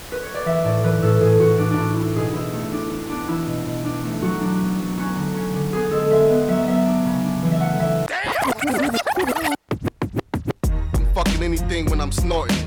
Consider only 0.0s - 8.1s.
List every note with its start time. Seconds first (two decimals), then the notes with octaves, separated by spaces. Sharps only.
0.12 B4
0.23 C#5
0.34 D5
0.45 E3 E5
0.64 A2 D5
0.83 E3 B4
1.02 A2 A4
1.21 A2 G#4
1.40 A2 F#4
1.58 A2 D4
1.71 D4
1.77 A2 E4
1.96 D4 E4
2.15 B2 G#4
2.34 B2 E4
2.53 A3
2.72 D4
2.91 D4
3.08 B3 D4
3.28 E3 E4
3.46 B2
3.66 B2
3.84 D4
4.03 A3
4.22 F#3 F#4
4.40 D4
4.60 B3
4.79 F#3
4.97 C#4 F#4
5.16 D3
5.35 C#4
5.54 D3
5.73 B3 G#4
5.91 G#3 A4
6.10 G#3 E5
6.29 B3
6.48 F#3 E5
6.67 B3 E5
6.86 D4
7.05 C#3
7.23 D4
7.42 E3
7.51 E5
7.60 A3 F#5
7.79 E3 E5